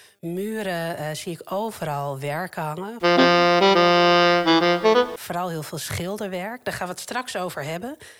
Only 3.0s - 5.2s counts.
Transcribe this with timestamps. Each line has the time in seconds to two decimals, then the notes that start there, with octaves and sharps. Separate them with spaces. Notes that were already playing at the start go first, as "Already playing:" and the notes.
3.03 F3
3.17 C3 F3
3.61 G3
3.75 F3
4.46 E3
4.61 F3
4.84 A3
4.94 B3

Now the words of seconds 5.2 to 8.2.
Vooral heel veel schilderwerk. Daar gaan we het straks over hebben.